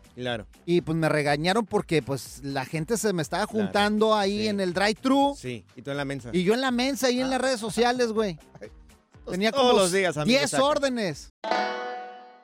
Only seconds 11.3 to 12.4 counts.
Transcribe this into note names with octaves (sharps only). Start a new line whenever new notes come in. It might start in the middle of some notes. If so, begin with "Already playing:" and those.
G#3 A3 B3 D#4 F#4